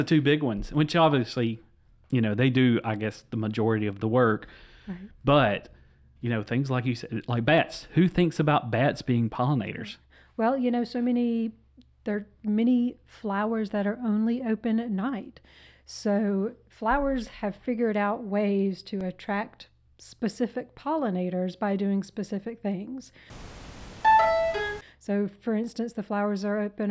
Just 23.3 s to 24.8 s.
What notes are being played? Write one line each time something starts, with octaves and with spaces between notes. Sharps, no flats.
A5
E5
G#4